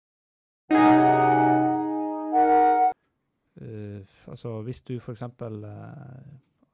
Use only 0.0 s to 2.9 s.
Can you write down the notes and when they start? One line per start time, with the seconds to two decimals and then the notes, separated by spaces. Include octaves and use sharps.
0.71 F#2 C3 D#4 G#4 F#5
2.33 A#4 F#5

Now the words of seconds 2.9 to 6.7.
uh, altså Hvis du f.eks. Uh,